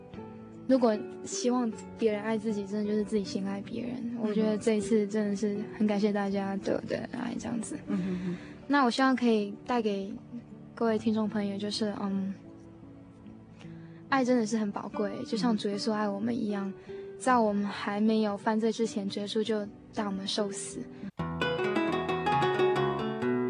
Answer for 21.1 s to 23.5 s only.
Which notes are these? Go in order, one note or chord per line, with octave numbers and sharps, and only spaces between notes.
E2
C#3 B4
F#4
G#3
E4
E2 F#4
E2 F#4
G#4
C#3
F#4
G#3 F#4
C#2 F#4
A3
B2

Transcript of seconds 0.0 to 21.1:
如果希望别人爱自己，真的就是自己先爱别人。嗯、我觉得这一次真的是很感谢大家对我的爱，这样子。嗯哼哼。那我希望可以带给各位听众朋友，就是嗯，爱真的是很宝贵，就像主耶稣爱我们一样，在我们还没有犯罪之前，主耶稣就带我们受死。